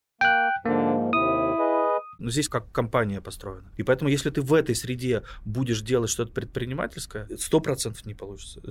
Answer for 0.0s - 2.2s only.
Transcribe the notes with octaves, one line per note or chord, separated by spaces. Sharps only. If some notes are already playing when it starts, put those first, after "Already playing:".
A#3 G5 F#6
G#2 D3 F3 A#3
D#2 C3 E4 D#6
G#4 B4 D#5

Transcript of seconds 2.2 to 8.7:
Но здесь как компания построена. И поэтому, если ты в этой среде будешь делать что-то предпринимательское, сто процентов не получится.